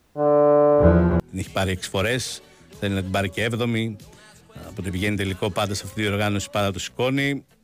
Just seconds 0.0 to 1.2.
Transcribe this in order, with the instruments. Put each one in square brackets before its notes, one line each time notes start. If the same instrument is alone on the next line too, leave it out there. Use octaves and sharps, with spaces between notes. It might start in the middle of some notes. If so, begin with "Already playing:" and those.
[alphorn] D3
[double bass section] E2 F3